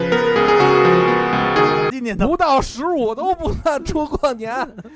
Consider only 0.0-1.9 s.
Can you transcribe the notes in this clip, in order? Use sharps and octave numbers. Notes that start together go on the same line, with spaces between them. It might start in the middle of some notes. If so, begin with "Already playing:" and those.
Already playing: C#3 F3 B4
B3 A#4
C#2 G#4
G#4
C#3 F#4
F3
B3
C#2
D#3 G#4